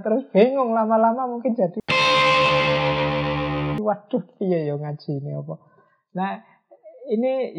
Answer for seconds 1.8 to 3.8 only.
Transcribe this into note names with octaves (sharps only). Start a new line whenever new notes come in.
D2 C5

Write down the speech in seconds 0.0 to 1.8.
terus bingung lama-lama mungkin jadi